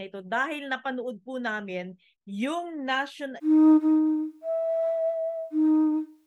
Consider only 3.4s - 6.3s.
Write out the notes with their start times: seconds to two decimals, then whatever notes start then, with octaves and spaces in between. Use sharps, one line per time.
3.41 D#4
3.81 D#4
4.43 E5
5.52 D#4